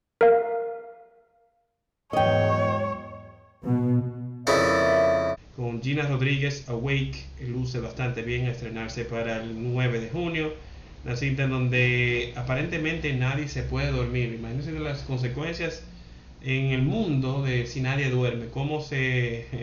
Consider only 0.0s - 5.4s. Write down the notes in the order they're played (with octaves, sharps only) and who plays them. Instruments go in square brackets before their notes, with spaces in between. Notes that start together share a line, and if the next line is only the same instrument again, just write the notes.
[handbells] A#4 F5
[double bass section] E2 G#2 F#3 [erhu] C#5 [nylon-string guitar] D#5 G5
[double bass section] B2
[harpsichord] F2 C#3 E4 [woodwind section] A#3 D5 E5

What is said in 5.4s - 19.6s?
con Gina Rodríguez, Awake, luce bastante bien a estrenarse para el 9 de junio. Una cinta en donde aparentemente nadie se puede dormir. Imagínense las consecuencias en el mundo de si nadie duerme, cómo se.